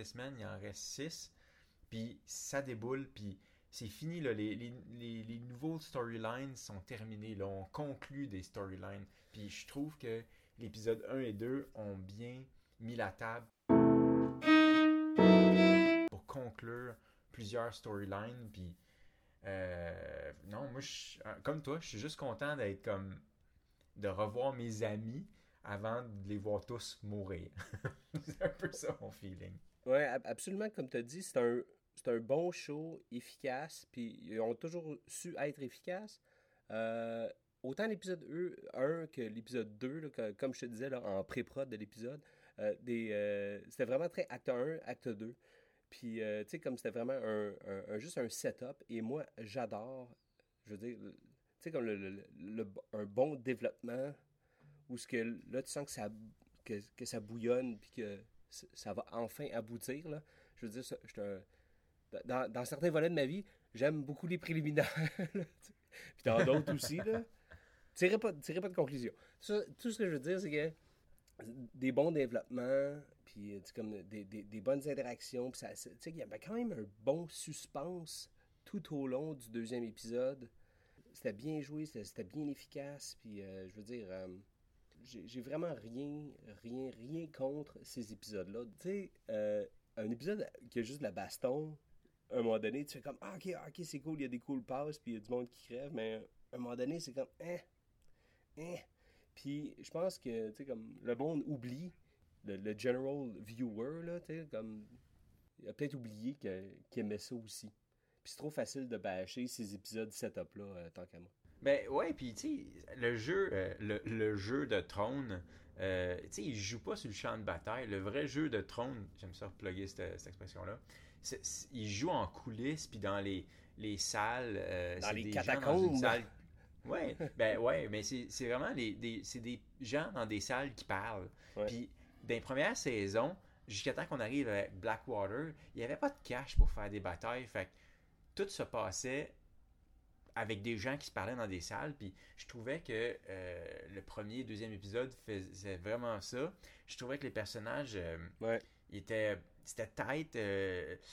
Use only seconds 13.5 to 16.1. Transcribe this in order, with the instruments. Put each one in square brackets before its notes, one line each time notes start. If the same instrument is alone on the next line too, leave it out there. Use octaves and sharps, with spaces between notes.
[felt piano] E2 C3 E3 A3
[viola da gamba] D#4
[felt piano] F#2 F#3 B3 D#4 A4 [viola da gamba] E4
[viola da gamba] E4